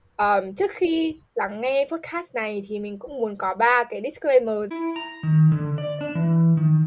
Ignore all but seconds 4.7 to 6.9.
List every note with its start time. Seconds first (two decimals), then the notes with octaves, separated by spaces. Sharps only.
4.71 E4
4.96 A#5
5.23 D#3
5.52 D3
5.78 D5
6.01 D4
6.15 E3
6.57 D#3